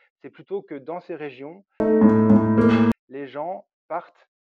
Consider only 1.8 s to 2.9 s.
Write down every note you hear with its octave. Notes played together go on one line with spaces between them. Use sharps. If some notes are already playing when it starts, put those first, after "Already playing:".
Already playing: A3 D#4
A2
A2
A#3